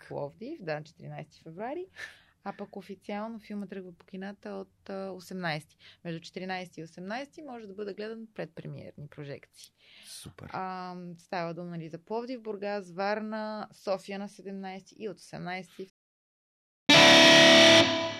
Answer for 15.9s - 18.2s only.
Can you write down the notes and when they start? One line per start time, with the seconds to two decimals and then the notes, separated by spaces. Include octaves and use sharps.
16.90 D4 E4